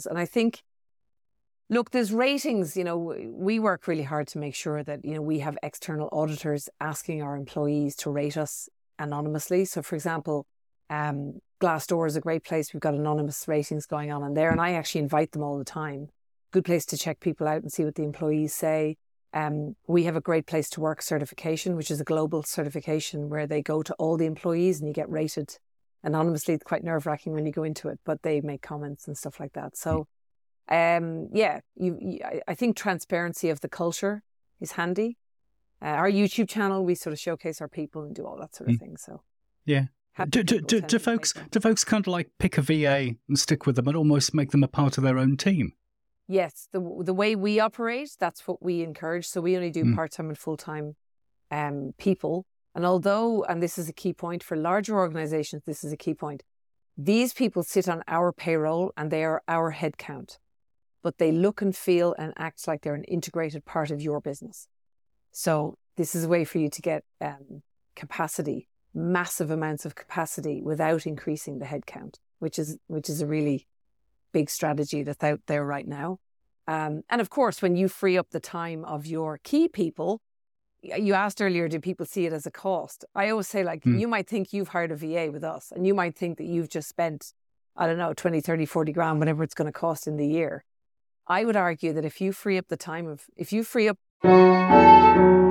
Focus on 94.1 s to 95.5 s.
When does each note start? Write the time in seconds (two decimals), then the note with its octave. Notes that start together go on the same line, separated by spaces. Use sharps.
94.24 F#3 F#4
94.70 E2 A4
95.15 F#3